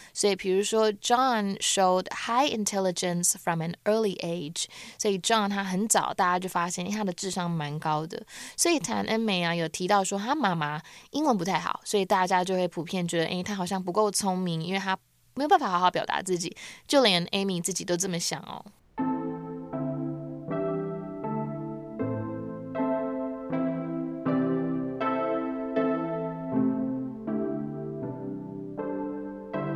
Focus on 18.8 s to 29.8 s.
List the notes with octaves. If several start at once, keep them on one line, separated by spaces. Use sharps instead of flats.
E3 C4 A4
D3 C4 E4
E3 G3 D4 G4 E5
D3 A3 E4 A4 E5
A2 E3 C4 A4 C5
C4 A4 C5 E5
E3 C4 E4
C3 E3 C4 G4 D5
C4 E4 A4 C5 E5
E3 C4 A4 E5
C3 A3 C4
D3 A3 E4 G4
C3 E3 G3 D4
G3 D4 A4 C5
D3 G3 E4 C5 E5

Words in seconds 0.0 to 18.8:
所以比如说 John showed high intelligence from an early age。所以 John 他很早大家就发现他的智商蛮高的。所以谭恩美啊有提到。到说他妈妈英文不太好，所以大家就会普遍觉得，诶，他好像不够聪明，因为他没有办法好好表达自己。就连 Amy 自己都这么想哦。